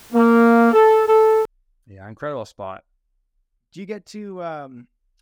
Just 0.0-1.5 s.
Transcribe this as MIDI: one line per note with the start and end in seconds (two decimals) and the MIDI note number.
0.13 0.71 58
0.73 1.04 69
1.07 1.42 69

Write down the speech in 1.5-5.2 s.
yeah, incredible spot. Do you get to um,